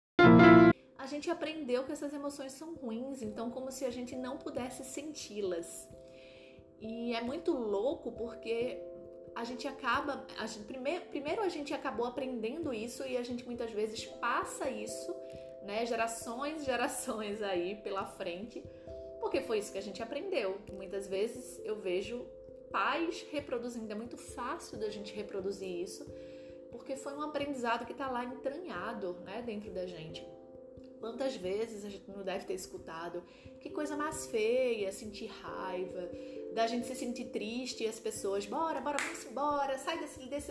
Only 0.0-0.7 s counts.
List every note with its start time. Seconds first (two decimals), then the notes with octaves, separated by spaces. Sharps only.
0.19 F4
0.24 C2 A#2 F3 A#3 E4
0.39 F4
0.43 E4